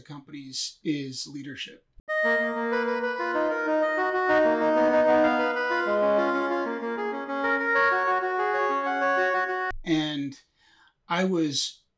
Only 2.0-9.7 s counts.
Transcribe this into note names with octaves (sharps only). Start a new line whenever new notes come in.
D#5
A#3
A#3
A#3
B4
B4
B4
F4
D#4
A#4
D#4
D#5
F#4
F#4
D#4
A#3
D#4
B3
D#4
B3
F5
B4
B4
F4
G#3
C#4
F4
C#4
F4
A#3
A#3
G#4
C#4
C#4
A#4
A#4
C#5
F#4
F#4
F#4
G#4
C#5
C#4
F#5
C#5
F#4
F#4
F#4